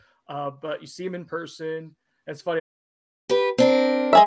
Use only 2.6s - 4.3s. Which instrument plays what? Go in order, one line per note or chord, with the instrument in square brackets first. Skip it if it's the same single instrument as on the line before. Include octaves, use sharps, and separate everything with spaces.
[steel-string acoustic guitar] G4 B4
C4 D4 A#4
[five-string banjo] G#3 G#4 E5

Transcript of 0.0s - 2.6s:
uh, but you see him in person. It's funny.